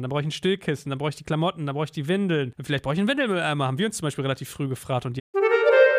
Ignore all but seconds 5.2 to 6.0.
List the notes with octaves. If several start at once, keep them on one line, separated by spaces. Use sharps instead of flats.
G4
A4
A#4
D5
C5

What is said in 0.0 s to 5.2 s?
Dann brauche ich ein Stillkissen, dann brauche ich die Klamotten, dann brauche ich die Windeln. Vielleicht brauche ich einen Windelmülleimer, haben wir uns zum Beispiel relativ früh gefragt und die